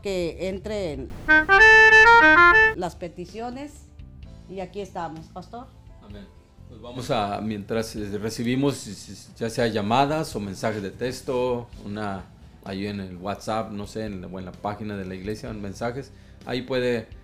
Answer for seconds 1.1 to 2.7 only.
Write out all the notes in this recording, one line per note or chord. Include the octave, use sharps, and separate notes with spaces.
D#4
G4
A4
A4
A#4
D#4
F4
A4